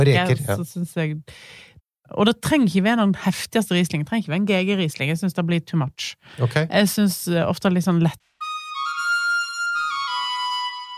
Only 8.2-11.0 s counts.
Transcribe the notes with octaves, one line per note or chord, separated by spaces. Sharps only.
D#6
C#6
F6
F6
D#6
C#6
B5